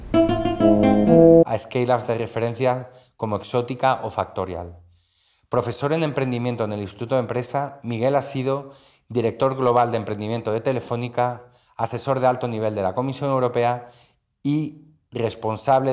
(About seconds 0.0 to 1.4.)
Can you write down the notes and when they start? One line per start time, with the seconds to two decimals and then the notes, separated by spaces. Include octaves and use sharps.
0.14 E4
0.29 F4
0.45 F4
0.60 G#2 E4
0.83 C4
1.07 E3 A#3